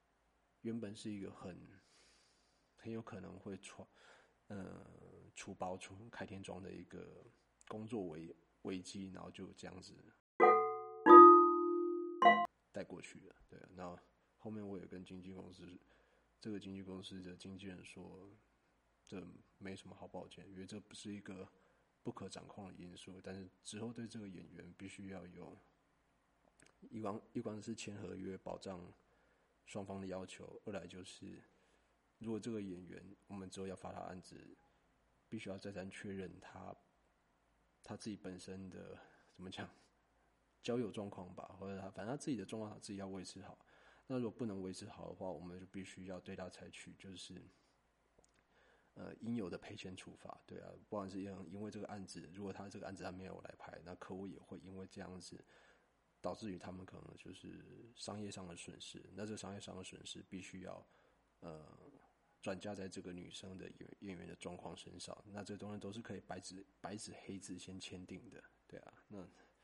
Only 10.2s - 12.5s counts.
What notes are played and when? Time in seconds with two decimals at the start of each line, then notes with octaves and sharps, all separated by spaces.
10.40 F#4 A4 F#5
11.06 D#4 F4 D#6
12.22 F5 C6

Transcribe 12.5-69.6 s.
带过去了，对。那后面我也跟经纪公司这个经纪公司的经纪人说，这没什么好抱歉，因为这不是一个不可掌控的因素，但是之后对这个演员必须要有。一关一关是签合约保障双方的要求，二来就是如果这个演员我们之后要发他案子，必须要再三确认他他自己本身的怎么讲交友状况吧，或者他反正他自己的状况他自己要维持好。那如果不能维持好的话，我们就必须要对他采取就是呃应有的赔钱处罚。对啊，不管是因因为这个案子，如果他这个案子他没有来拍，那客户也会因为这样子。导致于他们可能就是商业上的损失，那这商业上的损失必须要呃转嫁在这个女生的演演员的状况身上，那这东西都是可以白纸白纸黑字先签订的，对啊，那